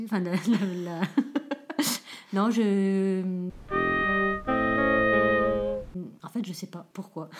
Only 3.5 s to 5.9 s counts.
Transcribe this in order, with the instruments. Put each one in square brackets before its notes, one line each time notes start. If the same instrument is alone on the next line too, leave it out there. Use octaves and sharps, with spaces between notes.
[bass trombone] F1 [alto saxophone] G4 [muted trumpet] D#5
[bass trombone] G3
[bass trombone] A2 [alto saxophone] C4 [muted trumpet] D#5
[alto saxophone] C#4 [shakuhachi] C5
[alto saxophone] G#3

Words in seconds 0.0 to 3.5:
Enfin, non, je.